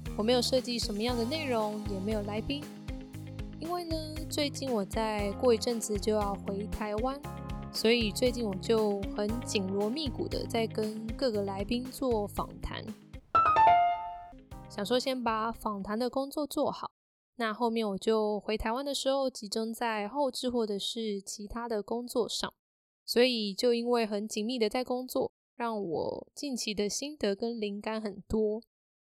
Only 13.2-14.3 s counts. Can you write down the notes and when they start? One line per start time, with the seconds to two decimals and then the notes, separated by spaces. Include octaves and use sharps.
13.35 E6
13.46 D#6
13.56 A5
13.67 F5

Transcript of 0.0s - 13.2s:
我没有设计什么样的内容，也没有来宾。因为呢，最近我在过一阵子就要回台湾，所以最近我就很紧锣密鼓的在跟各个来宾做访谈，